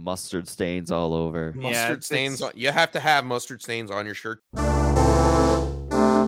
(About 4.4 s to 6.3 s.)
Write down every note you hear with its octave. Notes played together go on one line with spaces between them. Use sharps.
C#2 A3 D4
A2 E3 C4 A4
C3 A3 D4